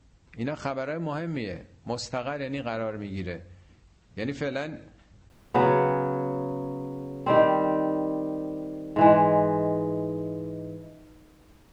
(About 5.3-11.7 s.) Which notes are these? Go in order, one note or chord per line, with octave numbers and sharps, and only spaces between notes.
C#3 F#3 B3
D#3 G3 C4
G#2 E3 G#3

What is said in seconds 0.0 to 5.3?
اینا خبرهای مهمیه. مستقر یعنی قرار می‌گیره. یعنی فعلا